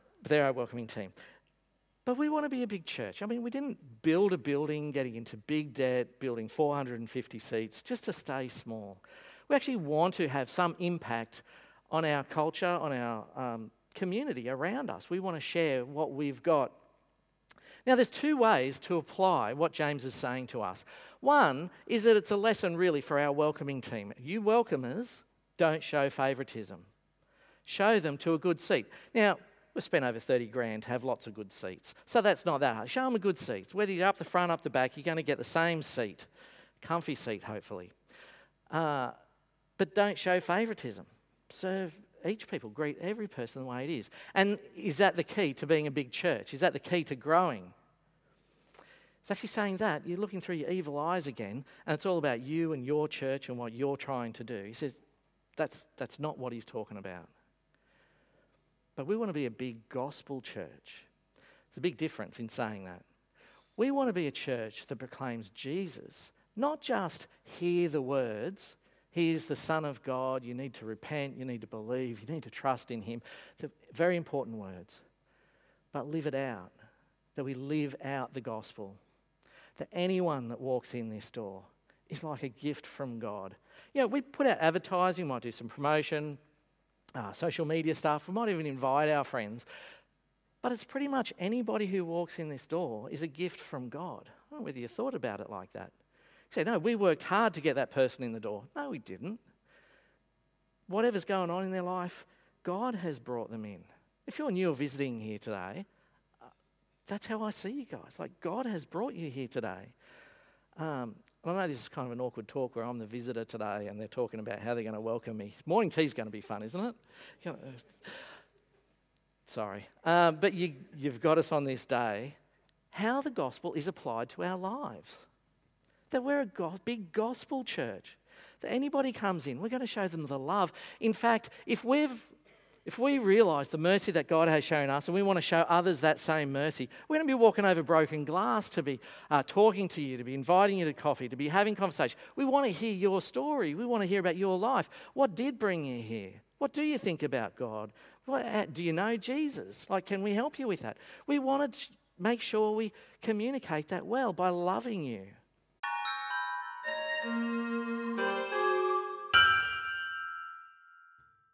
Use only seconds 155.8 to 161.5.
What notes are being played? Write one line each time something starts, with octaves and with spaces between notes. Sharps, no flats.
G#5 A#5 C#6 F#6 A6 A#6
E6 G6 C#7
B5 C6 G6
C#5 D#5 A#5
A#3 A#4 C6
G3 C5
F#4 G#4 D6
E6 F6 G6 D7 F7 F#7